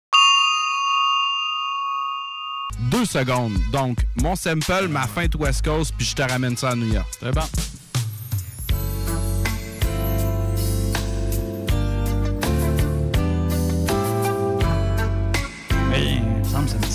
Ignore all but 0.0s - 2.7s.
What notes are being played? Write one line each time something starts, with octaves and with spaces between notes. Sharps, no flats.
C#6 D#6 F7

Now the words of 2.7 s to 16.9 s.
2 secondes. Donc, mon sample, ma feinte West Coast, puis je te ramène ça à New York. Très bon. Hey, il me semble